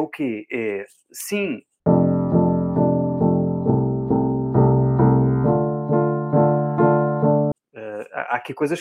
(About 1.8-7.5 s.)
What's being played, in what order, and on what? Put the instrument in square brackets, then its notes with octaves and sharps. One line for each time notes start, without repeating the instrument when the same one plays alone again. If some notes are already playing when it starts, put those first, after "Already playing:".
[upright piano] F2 C3 A3 D4
F2 C3 A3 D4
F2 C3 A3 D4
F2 C3 A3 D4
C2 C3 A3
C2 C3 A3
C2 C3 A3
C2 C3 A3
D3 A3 F4
D3 A3 F4
D3 A3 F4
D3 A3 F4
D3 A3 D4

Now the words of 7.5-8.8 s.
uh, há aqui coisas